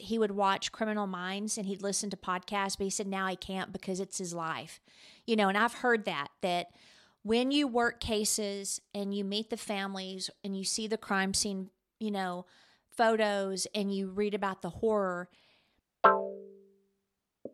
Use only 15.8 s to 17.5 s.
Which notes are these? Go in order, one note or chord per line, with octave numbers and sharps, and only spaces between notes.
G3 A4 C5 E5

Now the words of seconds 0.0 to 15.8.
He would watch Criminal Minds and he'd listen to podcasts, but he said now he can't because it's his life. You know, and I've heard that, that when you work cases and you meet the families and you see the crime scene, you know, photos and you read about the horror,